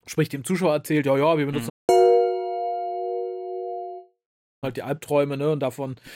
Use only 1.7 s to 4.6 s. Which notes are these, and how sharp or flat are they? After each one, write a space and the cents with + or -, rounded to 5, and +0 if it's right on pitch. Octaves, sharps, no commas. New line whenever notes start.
F#4 +0 A#4 +35 F5 +0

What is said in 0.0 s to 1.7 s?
Sprich, dem Zuschauer erzählt, ja, ja, wir benutzen mhm.